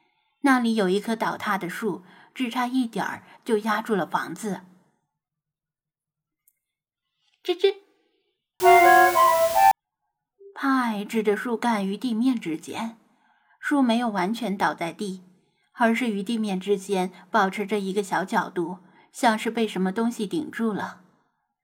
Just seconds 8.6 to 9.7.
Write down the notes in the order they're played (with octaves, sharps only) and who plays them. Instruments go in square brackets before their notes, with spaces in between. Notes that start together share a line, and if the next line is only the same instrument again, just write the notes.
[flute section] F#4 F5 A#5
F4 C#5 F#5
E5 B5 C6
E5
G5 A5